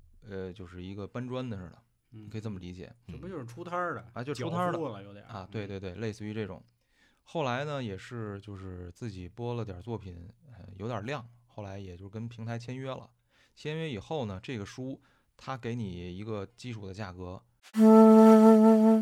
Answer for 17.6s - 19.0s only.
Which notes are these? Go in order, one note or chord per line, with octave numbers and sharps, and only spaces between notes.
A3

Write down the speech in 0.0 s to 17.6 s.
呃就是一个搬砖的似的，嗯你可以这么理解这不就是出摊儿的啊就出摊儿的了有点啊，对，对对，类似于这种。后来呢，也是就是自己播了点作品，呃，有点量，后来也就跟平台签约了。签约以后呢，这个书他给你一个基础的价格，